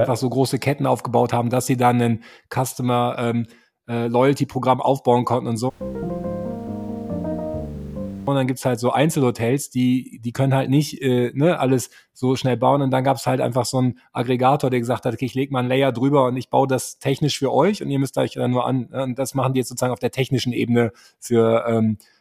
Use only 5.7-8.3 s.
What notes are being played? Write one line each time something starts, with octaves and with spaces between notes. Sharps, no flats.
C2 C5
A#4
F3
C5
G#2 C5
A#3
G#2
A#3
F2 D4 D5
D#4 D#5
A#3
D#4 D#5
D2
G3
G2 C5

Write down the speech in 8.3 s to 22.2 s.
Und dann gibt's halt so Einzelhotels, die, die können halt nicht äh, ne, alles so schnell bauen. Und dann gab's halt einfach so einen Aggregator, der gesagt hat, okay, ich lege mal ein Layer drüber und ich baue das technisch für euch und ihr müsst euch dann nur an. Ne, und das machen die jetzt sozusagen auf der technischen Ebene für, ähm,